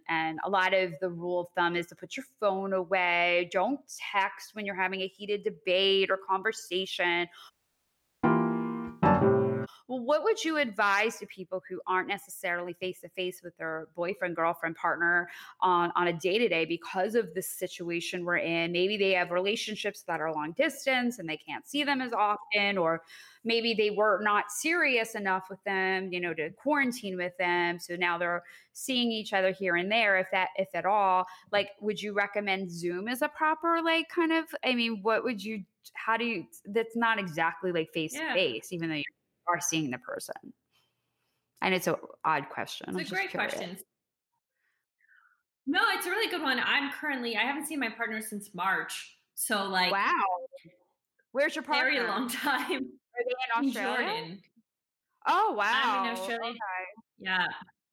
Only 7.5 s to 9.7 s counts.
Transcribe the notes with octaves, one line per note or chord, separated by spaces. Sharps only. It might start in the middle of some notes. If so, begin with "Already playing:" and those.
E3 A#3 F4 G4 B5
G1 F#2 D3 A#3 D4 A5
A2 C3 G3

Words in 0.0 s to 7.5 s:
And a lot of the rule of thumb is to put your phone away. Don't text when you're having a heated debate or conversation